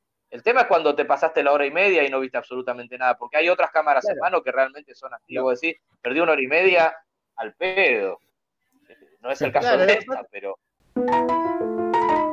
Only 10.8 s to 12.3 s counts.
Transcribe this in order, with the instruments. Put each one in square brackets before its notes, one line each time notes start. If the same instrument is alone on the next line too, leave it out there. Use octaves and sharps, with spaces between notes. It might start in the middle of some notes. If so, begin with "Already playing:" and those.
[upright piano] B3
[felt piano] A5
[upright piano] E4 [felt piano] A#5
[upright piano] E4 [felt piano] B5
[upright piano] F4
A3
F4
[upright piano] A3 [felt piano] A#5
[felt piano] B5
[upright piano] D#4 [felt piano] A#5
[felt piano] B5